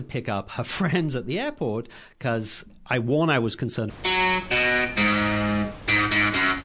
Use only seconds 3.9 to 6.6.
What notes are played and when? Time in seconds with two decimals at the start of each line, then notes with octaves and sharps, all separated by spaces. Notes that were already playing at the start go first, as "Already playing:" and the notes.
4.05 F#3
4.51 B2
4.97 G#2
5.88 G#2
6.12 G#2
6.34 F#2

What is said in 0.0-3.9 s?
pick up her friends at the airport because I one I was concerned